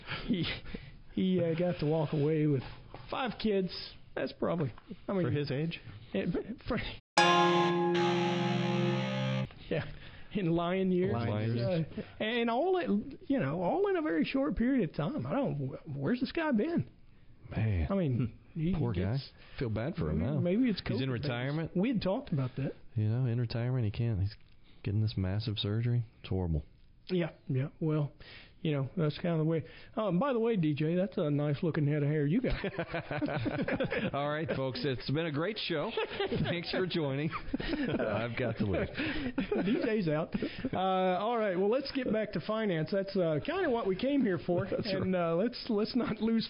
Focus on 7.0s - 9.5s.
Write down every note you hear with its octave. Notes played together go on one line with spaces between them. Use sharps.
F#2 D#3 F3 F4 G#5
C2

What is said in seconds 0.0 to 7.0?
he he uh, got to walk away with five kids. That's probably I mean For his age? it, for,